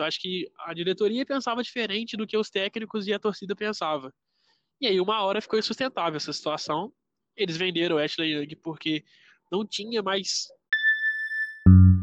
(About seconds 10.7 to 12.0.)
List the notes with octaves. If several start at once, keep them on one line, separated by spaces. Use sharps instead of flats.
A6
F#2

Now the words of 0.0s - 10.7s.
Eu acho que a diretoria pensava diferente do que os técnicos e a torcida pensava. E aí, uma hora ficou insustentável essa situação. Eles venderam o Ashley Young porque não tinha mais